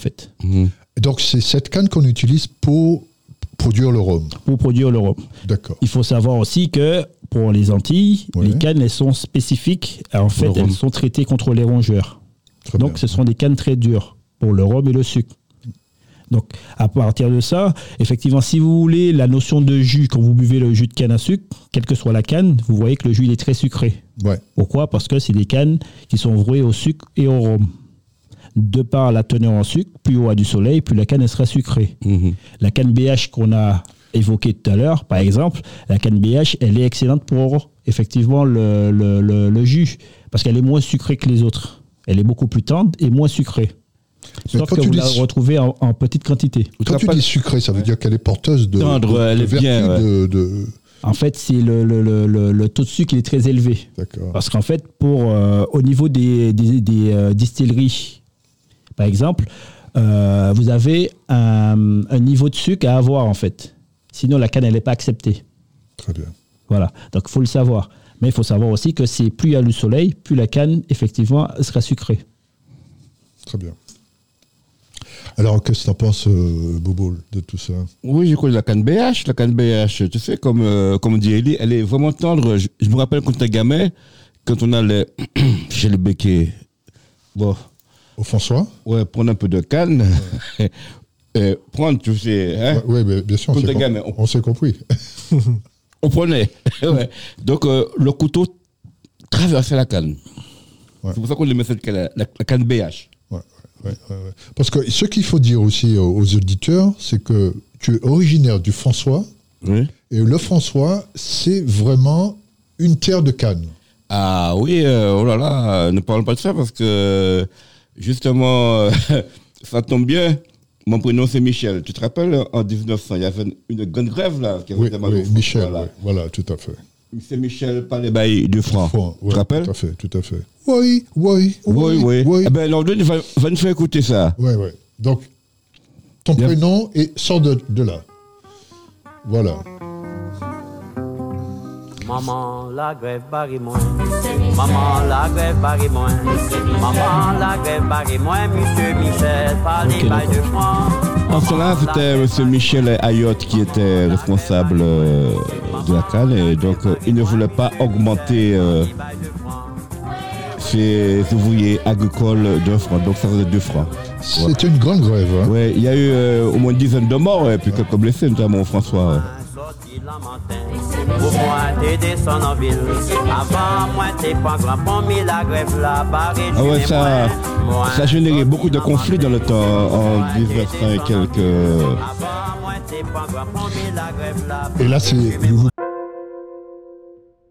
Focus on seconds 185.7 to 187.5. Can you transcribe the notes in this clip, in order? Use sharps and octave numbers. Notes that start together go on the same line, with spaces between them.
F4 B4 C5